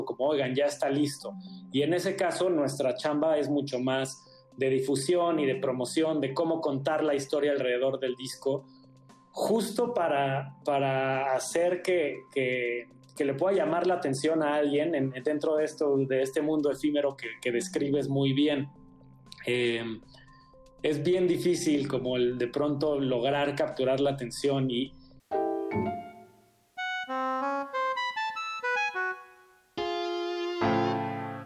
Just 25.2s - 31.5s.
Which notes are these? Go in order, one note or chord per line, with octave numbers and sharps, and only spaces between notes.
E4 G4 A4 D#5 G5
A#1 F#3 G#3 A3 A5 C#7
F5
F#5
C4
C#4
C5
B5
A5
E6
B4
G#5
F#4
F4 G#4
A2 C#3 F3 A3 G5